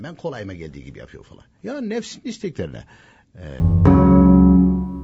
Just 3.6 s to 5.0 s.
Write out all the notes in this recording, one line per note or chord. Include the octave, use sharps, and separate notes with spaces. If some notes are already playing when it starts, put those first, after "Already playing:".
Already playing: F#1 E2
C#2 C#3 F#3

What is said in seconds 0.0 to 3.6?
Ben kolayıma geldiği gibi yapıyor falan. Ya nefsin isteklerine e,